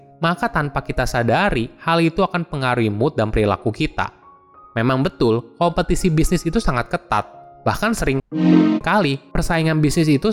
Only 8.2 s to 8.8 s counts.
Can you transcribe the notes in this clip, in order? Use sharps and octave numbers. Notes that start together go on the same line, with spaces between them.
D#3 F3 C4 D#4
A3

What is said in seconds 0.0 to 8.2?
maka tanpa kita sadari, hal itu akan pengaruhi mood dan perilaku kita. Memang betul, kompetisi bisnis itu sangat ketat, Bahkan sering